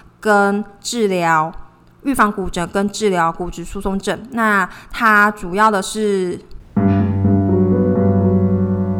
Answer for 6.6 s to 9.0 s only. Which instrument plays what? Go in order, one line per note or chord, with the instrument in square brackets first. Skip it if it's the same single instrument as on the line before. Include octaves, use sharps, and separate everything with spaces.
[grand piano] G2
G2
G2
F#3
B3
G2
F#3